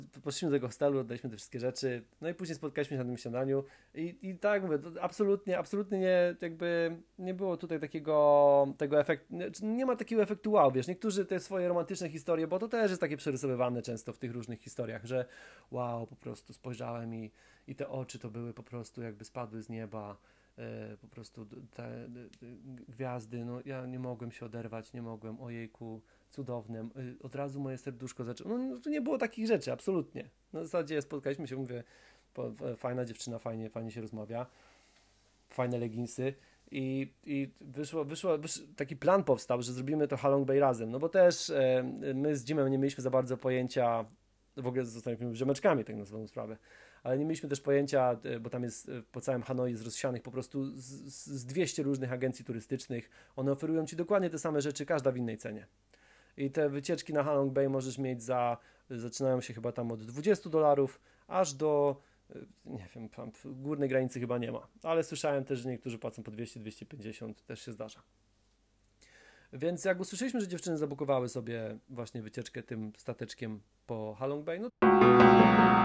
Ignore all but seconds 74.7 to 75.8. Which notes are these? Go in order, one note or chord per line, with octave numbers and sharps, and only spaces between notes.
C#2 F#4
B2
C#2
F#3
F#3